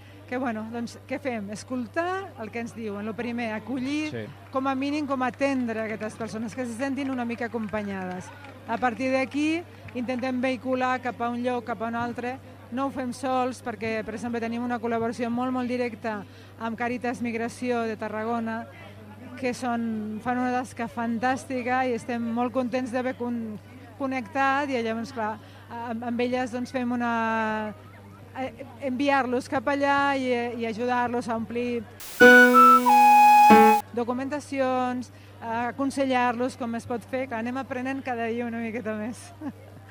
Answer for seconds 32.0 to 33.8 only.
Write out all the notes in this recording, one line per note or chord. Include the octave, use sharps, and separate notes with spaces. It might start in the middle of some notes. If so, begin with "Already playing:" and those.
B3 F#6
E6
B5
G#5
A3